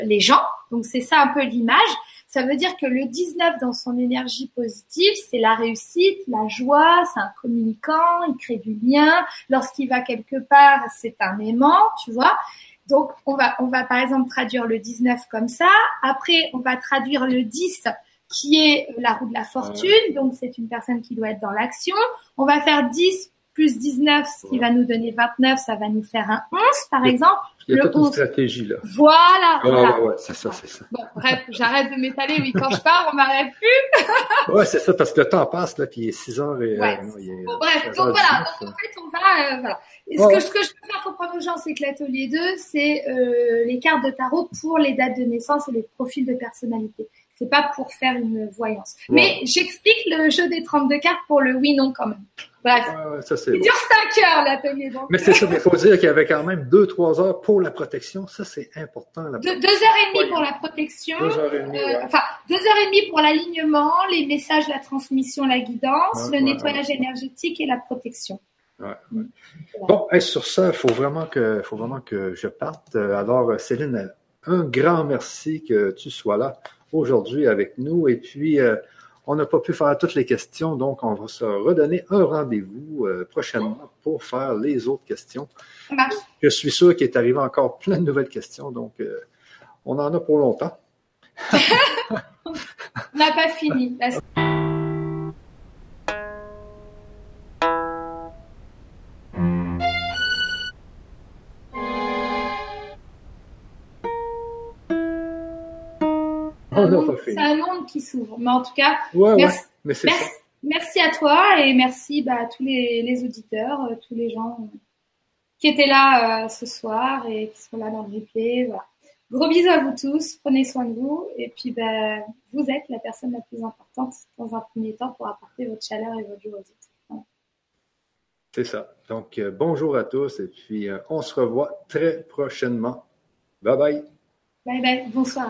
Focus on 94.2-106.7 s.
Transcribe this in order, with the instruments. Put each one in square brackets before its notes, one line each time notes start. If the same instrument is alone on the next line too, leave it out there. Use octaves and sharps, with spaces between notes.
[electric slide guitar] D#3 E4 G4
[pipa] G#3
E3
[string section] F2
F5
F#6
[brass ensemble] G#3 A#3 B3 [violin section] G#4 D5 G5 [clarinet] C6
[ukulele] A#4
E4
D#4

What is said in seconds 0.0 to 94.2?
les gens. Donc c'est ça un peu l'image. Ça veut dire que le 19 dans son énergie positive, c'est la réussite, la joie, c'est un communicant, il crée du lien. Lorsqu'il va quelque part, c'est un aimant, tu vois. Donc on va on va par exemple traduire le 19 comme ça. Après, on va traduire le 10 qui est la roue de la fortune. Donc c'est une personne qui doit être dans l'action. On va faire 10 plus 19, ce qui va nous donner 29, ça va nous faire un 11, par exemple. Il y a le toute une stratégie, là. Voilà. Ah, voilà. ouais, c'est ça, c'est ça. Bon, bref, j'arrête de m'étaler, oui, quand je pars, on m'arrête plus. ouais, c'est ça, parce que le temps passe, là, puis il est 6 heures et... Ouais. Euh, il est, bon, bref, donc voilà, donc en fait, on va... Euh, voilà. Et ce, que, ce que je peux faire comprendre aux gens, c'est que l'atelier 2, c'est euh, les cartes de tarot pour les dates de naissance et les profils de personnalité. C'est pas pour faire une voyance. Mais j'explique le jeu des 32 cartes pour le oui-non quand même. Bref. Ouais, ça, Il bon. dure 5 heures l'atelier. Donc. Mais c'est ça, mais il faut dire qu'il y avait quand même 2-3 heures pour la protection. Ça, c'est important. La Deux, deux heures et demie pour la protection. Deux heures et demie, Euh, ouais. Enfin, deux heures et demie pour l'alignement, les messages, la transmission, la guidance, le nettoyage énergétique et la protection. Ouais, ouais. Bon, hey, sur ça, il faut vraiment que, faut vraiment que je parte. Euh, Alors, Céline, un grand merci que tu sois là aujourd'hui avec nous. Et puis, euh, on n'a pas pu faire toutes les questions, donc on va se redonner un rendez-vous euh, prochainement pour faire les autres questions. Je suis sûr qu'il est arrivé encore plein de nouvelles questions, donc euh, on en a pour longtemps. On n'a pas fini. C'est